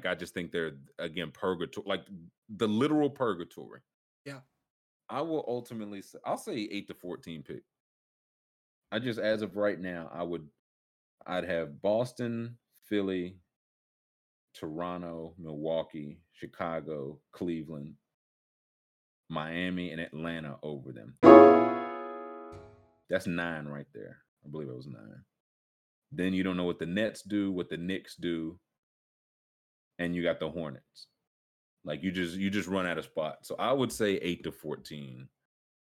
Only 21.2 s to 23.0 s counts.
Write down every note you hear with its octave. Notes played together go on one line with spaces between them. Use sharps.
B3 E4 F4 G#4 C#5